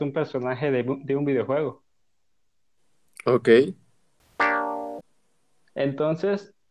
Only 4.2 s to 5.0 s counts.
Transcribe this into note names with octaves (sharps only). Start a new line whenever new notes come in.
A#3 D4 G4 C#5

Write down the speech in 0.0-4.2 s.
un personaje de, de un videojuego. ok,